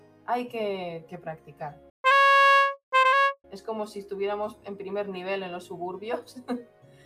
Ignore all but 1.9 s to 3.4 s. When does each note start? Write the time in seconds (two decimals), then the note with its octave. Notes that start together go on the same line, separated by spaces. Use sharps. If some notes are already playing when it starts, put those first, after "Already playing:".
2.05 C5
2.11 C#5
2.93 C5
3.04 C5
3.13 C#5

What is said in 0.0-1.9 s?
Hay que, practicar.